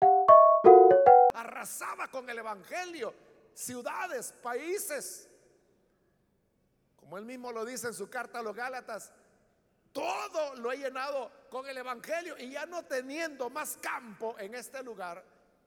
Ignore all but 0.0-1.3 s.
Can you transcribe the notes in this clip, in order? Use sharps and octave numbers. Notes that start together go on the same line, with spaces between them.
G4 F5 F#5
D#5 E5 C#6
F4 F#4 A4 A#4 F5 F#5
C#5
B4 F#5 G5